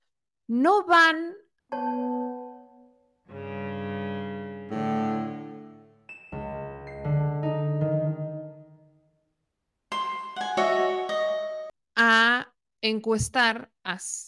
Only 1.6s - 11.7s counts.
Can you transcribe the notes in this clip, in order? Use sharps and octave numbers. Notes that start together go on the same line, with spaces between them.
B3 C#5 A5
G2 C#3
A2 D3
E7
C#2
C7
D3
D#4
D#3
C6
F#5 G#5
F#4 C#5 D#5 E5
D#5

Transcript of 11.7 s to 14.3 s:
a encuestar a